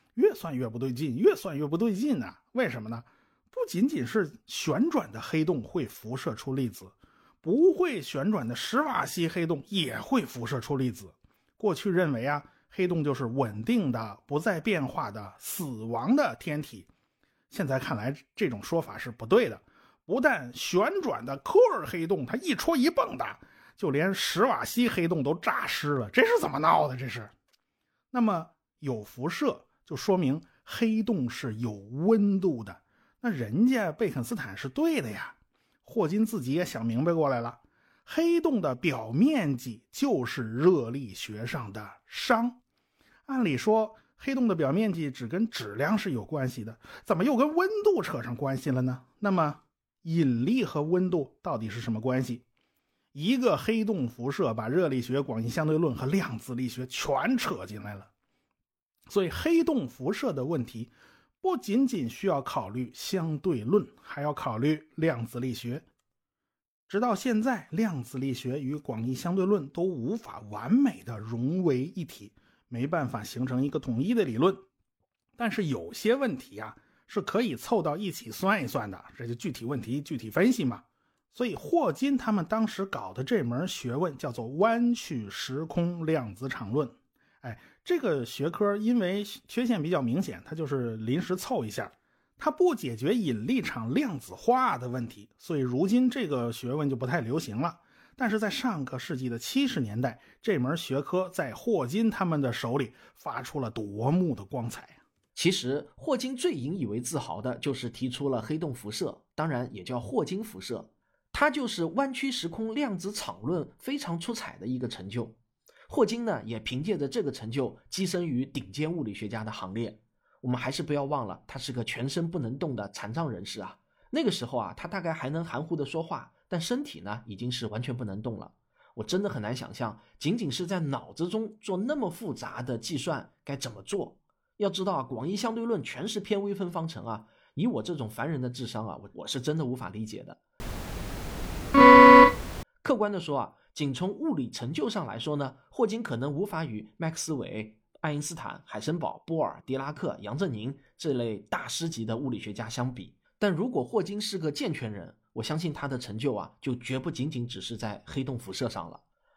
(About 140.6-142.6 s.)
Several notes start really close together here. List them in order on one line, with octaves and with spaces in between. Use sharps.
C#4 B3 B4